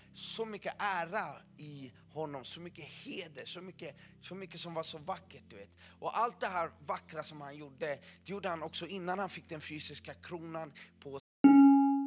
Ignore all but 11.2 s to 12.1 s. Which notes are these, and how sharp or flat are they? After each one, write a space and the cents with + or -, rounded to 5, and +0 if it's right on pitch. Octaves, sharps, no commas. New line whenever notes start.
C#4 -5